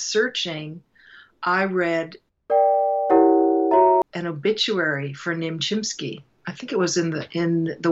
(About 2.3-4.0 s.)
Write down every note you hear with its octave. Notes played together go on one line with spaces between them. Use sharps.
A#4 D5 G5
E4 G4 A#4 C#5 F#5
F#4 C#5 E5 A#5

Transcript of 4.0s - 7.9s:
an obituary for Nim Chimpsky. I think it was in the in the